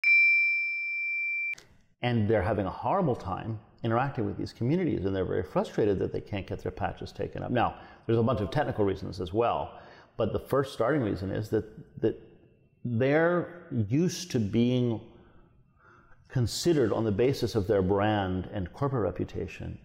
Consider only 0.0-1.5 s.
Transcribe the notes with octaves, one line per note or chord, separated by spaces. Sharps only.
D7